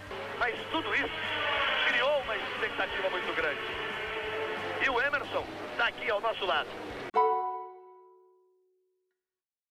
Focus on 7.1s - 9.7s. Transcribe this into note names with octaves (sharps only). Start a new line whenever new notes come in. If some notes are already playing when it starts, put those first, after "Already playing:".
F#4 A4 F#5 B5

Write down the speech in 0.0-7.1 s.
Mas tudo isso criou uma expectativa muito grande. E o Emerson está aqui ao nosso lado.